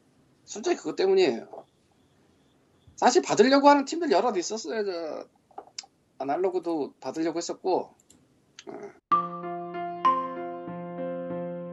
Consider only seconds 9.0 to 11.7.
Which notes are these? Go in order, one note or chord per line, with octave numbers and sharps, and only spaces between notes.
F3 D6
F4
F4
C4 C6
F4
F3
C4
F3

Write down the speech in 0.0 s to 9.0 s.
솔직히 그것 때문이에요. 사실 받으려고 하는 팀들 여러 있었어요. 저 아날로그도 받으려고 했었고 어,